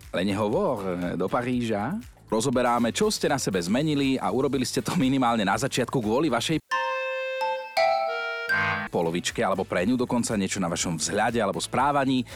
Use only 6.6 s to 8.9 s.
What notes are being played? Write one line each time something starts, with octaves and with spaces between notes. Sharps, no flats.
C5 A#5 C6 A6
A5
E5 F#5 G5 E6
A#4
G2 D#3 G#3 G6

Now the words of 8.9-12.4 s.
polovičke alebo pre ňu dokonca niečo na vašom vzhľade alebo správaní.